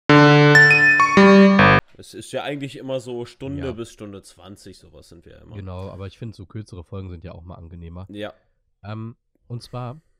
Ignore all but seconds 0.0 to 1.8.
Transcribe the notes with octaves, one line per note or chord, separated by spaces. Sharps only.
D3
A6
D#7
C#6
G3
G1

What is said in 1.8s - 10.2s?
es ist ja eigentlich immer so Stunde Ja. bis Stunde 20, sowas sind wir ja immer. Genau, aber ich finde, so kürzere Folgen sind ja auch mal angenehmer. Ja. Ähm, und zwar